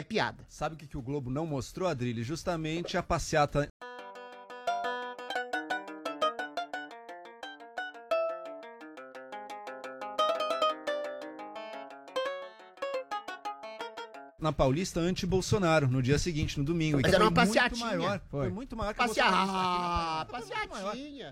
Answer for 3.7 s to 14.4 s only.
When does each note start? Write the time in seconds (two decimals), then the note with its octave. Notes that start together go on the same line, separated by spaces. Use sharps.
3.81 B3
3.99 G3
4.15 B3
4.32 G3
4.50 B3
4.67 G3 F5
4.84 B3
5.02 G3
5.19 B3
5.30 G5
5.35 B3 F#5
5.53 D#3 F#5
5.70 G3 F#5
5.88 D#3
6.05 D3 E5
6.21 A#3 D#5
6.39 D3 F#5
6.57 D3 F5
6.73 D3 F#5
6.91 A#3
7.09 F3
7.25 A#3
7.43 D3 G5
7.60 A#3
7.77 D3 F#5
7.94 A#3
8.11 F3 E5
8.29 F3
8.45 D3
8.63 A#3
8.81 D#3
8.97 C3
9.15 C3
9.32 G#3
9.50 G#3
9.67 C3
9.84 C3
10.01 G#3
10.18 G#3 D#5
10.29 E5
10.35 C3 D#5
10.50 C3 E5
10.62 D#5
10.69 D#3
10.87 C3 D5
11.04 C3
11.22 D#3
11.39 G#3
11.56 A3
11.73 C#3
11.90 C#3
12.08 F#3
12.16 C5
12.25 F#3 C#5
12.42 A3
12.59 F#3
12.77 F#3
12.82 C#5
12.93 C#3 C5
13.11 A3 G#4
13.28 C#3 F#4
13.45 C#3 G#4
13.63 A3
13.79 A3 A#4
13.97 A3 A#4
14.14 C#3